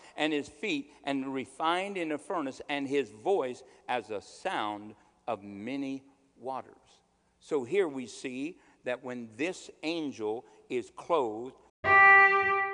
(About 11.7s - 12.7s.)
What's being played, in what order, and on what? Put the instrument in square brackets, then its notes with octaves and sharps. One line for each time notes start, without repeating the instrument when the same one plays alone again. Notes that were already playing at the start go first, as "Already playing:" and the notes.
[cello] G4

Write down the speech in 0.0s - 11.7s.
And his feet, and refined in a furnace, and his voice as a sound of many waters. So here we see that when this angel is clothed